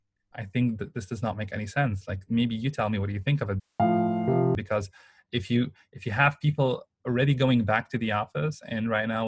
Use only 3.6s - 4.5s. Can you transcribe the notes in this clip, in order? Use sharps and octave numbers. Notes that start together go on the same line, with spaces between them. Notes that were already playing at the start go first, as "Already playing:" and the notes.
A2 F3 F5
C3 F3